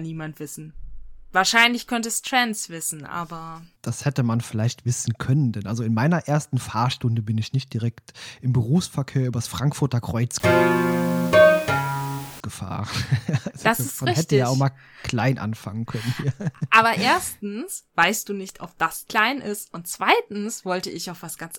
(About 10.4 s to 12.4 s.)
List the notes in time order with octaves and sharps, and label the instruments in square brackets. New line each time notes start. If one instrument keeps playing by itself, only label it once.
[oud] B2 F3
D#4 C#5
C#3